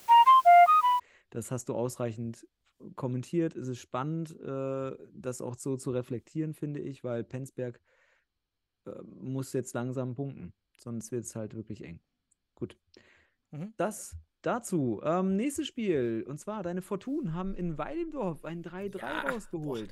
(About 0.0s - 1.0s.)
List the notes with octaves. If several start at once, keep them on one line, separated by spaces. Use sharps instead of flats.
A#5
C6
F5
D#6
B5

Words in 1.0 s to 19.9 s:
das hast du ausreichend kommentiert. Es ist spannend, äh, das auch so zu reflektieren, finde ich, weil Penzberg äh, muss jetzt langsam punkten, sonst wird es halt wirklich eng. Gut. Mhm. Das dazu. Ähm, nächstes Spiel. Und zwar, deine Fortun haben in Weidendorf ein 3-3 Ja, Boah, rausgeholt.